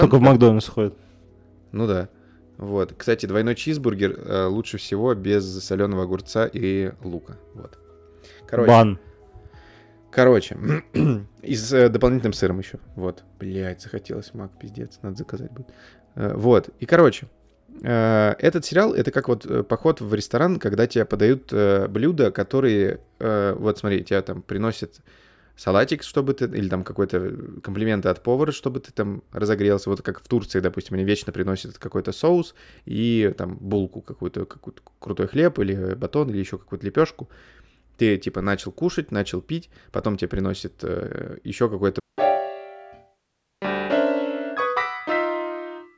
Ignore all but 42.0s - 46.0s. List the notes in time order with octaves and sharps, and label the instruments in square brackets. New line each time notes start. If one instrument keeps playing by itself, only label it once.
[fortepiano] G4 C#5 D5 E5 F5 G5
[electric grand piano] D2 G3
C#4 D4 A#4 C5 E5
B4 C#6 D#6 G#6
F#5 B5 D6 E6 A#6 B6
D#4 F4 E6 B6